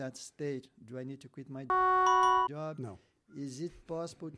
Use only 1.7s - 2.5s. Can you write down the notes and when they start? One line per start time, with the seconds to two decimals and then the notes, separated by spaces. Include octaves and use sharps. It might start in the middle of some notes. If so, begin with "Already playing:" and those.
Already playing: F#4
2.06 B5
2.23 B5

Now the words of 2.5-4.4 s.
job? No. is it possible